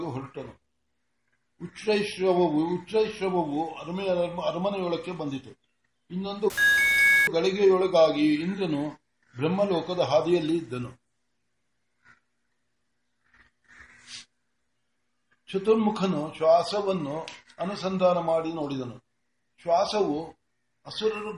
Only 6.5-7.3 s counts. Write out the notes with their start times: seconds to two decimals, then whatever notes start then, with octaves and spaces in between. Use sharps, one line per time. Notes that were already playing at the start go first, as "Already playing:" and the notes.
6.58 G#6
6.78 C#7
6.98 C#7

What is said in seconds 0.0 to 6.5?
ಹೊರಟನು. ಉಚ್ಛ್ರೈಶ್ರವವು ಉಚ್ಛ್ರೈಶ್ರವವು ಅರಮನೆ, ಅರಮನೆಯೊಳಕ್ಕೆ ಬಂದಿತು. ಇನ್ನೊಂದು